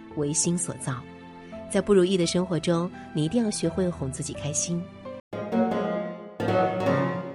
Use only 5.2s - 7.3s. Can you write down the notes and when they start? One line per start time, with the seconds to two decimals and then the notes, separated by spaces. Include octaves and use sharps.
5.33 F3 G#3
5.52 F#3 A#3
5.71 F3 G#3
6.40 F3
6.48 D#3 F#3
6.80 F#3
6.86 C#3 F3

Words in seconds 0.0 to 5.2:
唯心所造。”在不如意的生活中，你一定要学会哄自己开心。